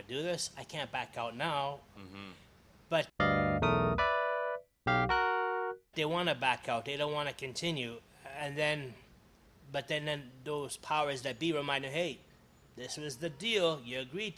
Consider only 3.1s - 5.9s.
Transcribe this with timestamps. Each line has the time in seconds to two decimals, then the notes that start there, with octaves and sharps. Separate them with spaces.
3.19 D2 G2 D5 D#5 F5
3.61 B1 E2 A3 A#4 D#6
3.98 B4 D5 E5
4.87 B1 G4 F5
5.09 F#4 A#4 F#6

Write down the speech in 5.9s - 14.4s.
they want to back out. They don't want to continue. And then, but then, then those powers that be remind them, hey, this was the deal you agreed